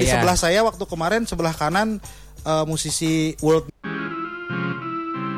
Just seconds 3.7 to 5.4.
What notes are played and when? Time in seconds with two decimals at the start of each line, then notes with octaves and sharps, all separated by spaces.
3.84 E3 G#3 C#4 G4
3.98 F4
4.11 E4
4.25 F4
4.49 C3 F3 G#3 C#4
4.82 E4
5.14 C#3 G3 C4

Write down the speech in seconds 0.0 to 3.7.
di iya. sebelah saya waktu kemarin sebelah kanan eh, musisi world